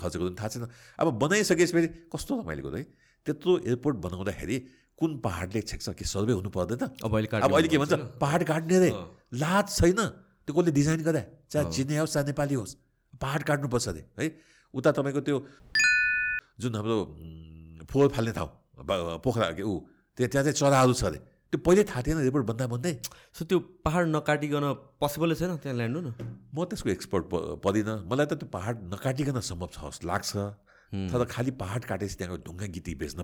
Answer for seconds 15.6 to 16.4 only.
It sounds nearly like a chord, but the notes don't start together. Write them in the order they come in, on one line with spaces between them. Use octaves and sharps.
A6 D#7 F#6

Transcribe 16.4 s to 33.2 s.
जुन हाम्रो फोहोर फाल्ने ठाउँ। ब- पोखरा के ऊ। त्यहाँ त्यहाँ चाहिँ चराहरू छ अरे। त्यो पहिल्यै थाहा थिएन रिपोर्ट भन्दा भन्दै। सो त्यो पाहाड नकाटिकन पोसिबलै छैन त्यहाँ ल्यान्ड हुनु? म त्यसको एक्सपर्ट पर्दिनँ मलाई त त्यो पाहाड नकाटिकन सम्भव छ जस्तो लाग्छ। तर खालि पाहाड काटेपछि त्यहाँको ढुङ्गा गीती बेच्न